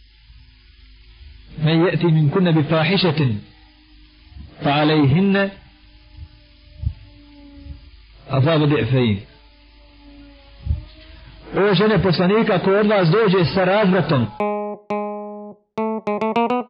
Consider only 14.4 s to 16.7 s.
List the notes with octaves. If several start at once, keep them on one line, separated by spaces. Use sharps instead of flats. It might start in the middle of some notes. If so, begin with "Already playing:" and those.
Already playing: G#3
G#3
A3
G#3
A3
A#3
B3